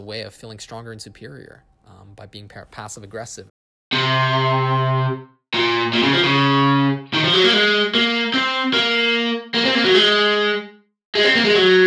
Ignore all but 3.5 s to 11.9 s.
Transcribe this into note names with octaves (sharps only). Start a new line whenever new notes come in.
C3
A#2
A#2
C#3
F3
C#3
D#3
F3
F#3
A#3
G#3
A#3
C4
A#3
A#3
C4
A#3
F#3
G#3
G#3
C4
A#3
G#3
F#3